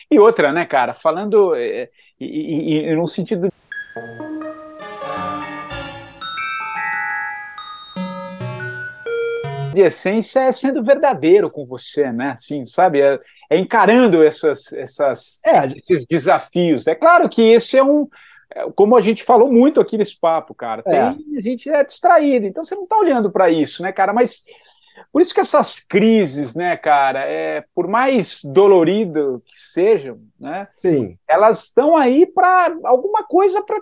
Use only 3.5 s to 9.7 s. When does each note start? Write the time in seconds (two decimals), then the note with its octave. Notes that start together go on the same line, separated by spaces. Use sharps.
3.72 G#6
3.96 A#2
4.20 D#4
4.41 D#5
4.79 G#3 D5
5.01 G2 D3 D4 C#5
5.17 F#2
5.42 A#5 C#7 E7
5.70 A1 C4 C#4 F6 A6
6.21 E6 F#6
6.37 E6 G6 C#7 D7 E7
6.60 A5 D#6
6.75 G#5 A5 G#6 A#6 B6
6.93 F#6
7.10 G#6
7.58 D#6
7.96 F#3
8.40 B2
8.60 F#6
9.06 A#4
9.44 C#3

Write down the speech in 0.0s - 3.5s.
E outra, né, cara? Falando é, e, e, e num sentido